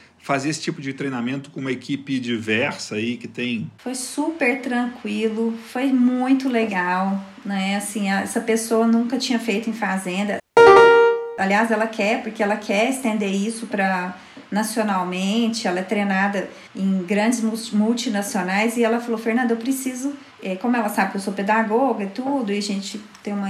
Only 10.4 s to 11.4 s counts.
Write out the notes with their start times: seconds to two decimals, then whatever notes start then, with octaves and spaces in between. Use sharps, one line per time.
10.57 A#4
10.67 G4
10.76 A#4